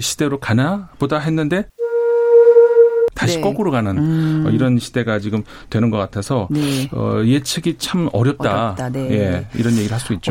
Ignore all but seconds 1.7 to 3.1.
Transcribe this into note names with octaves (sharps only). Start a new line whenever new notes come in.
A#4